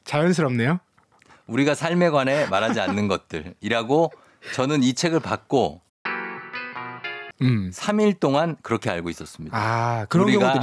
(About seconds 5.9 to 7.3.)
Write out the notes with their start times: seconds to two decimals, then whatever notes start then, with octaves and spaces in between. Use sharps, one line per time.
6.05 E3 F#3 A#3 G4 A4 B4
6.54 B3 B4 C5
6.76 B2 F3 A#4
7.04 F4 G#4 D5 F5